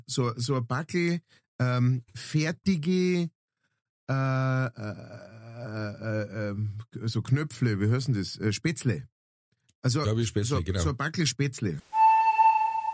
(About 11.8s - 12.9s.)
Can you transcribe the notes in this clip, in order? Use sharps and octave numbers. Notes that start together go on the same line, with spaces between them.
A5